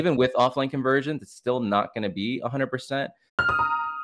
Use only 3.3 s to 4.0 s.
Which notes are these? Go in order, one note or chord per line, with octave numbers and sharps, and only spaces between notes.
F6
D#6
A#5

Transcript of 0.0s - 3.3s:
even with offline conversions, it's still not going to be 100%,